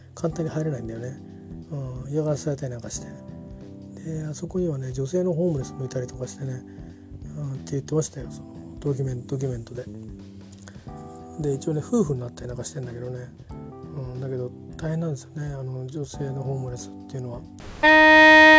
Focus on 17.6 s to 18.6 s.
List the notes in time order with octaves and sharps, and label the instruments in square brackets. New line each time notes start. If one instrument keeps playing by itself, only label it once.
[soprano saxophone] D#4